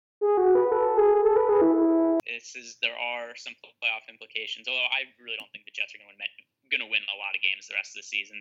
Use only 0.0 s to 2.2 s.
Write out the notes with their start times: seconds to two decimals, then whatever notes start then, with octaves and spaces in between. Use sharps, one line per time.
0.21 G#4
0.37 F#4
0.55 B4
0.72 A4
0.97 G#4
1.24 A4
1.36 B4
1.49 G#4
1.61 E4